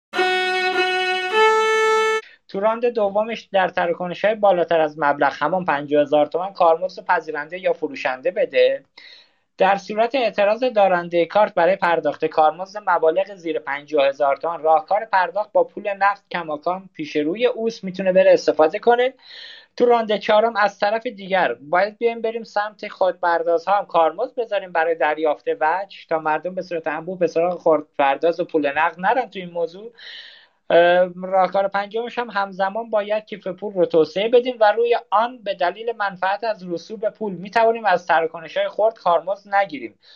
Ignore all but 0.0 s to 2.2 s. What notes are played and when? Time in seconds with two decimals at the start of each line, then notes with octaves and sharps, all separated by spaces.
0.14 F#4
0.74 F#4
1.33 A4